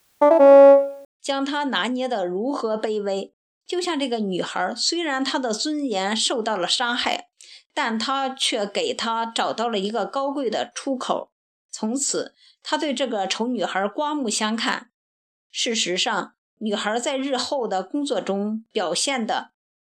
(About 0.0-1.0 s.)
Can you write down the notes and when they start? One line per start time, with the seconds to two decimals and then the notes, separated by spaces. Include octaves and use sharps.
0.21 D4
0.30 E4
0.39 C#4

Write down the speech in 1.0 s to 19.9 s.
将他拿捏得如何卑微，就像这个女孩，虽然她的尊严受到了伤害，但她却给她找到了一个高贵的出口。从此，他对这个丑女孩刮目相看。事实上，女孩在日后的工作中表现得